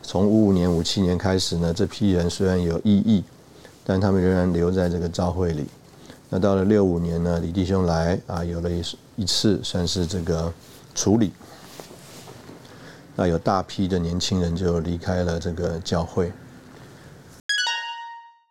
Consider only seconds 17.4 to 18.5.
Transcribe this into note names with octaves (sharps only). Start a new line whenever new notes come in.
G#6
F#6
A#5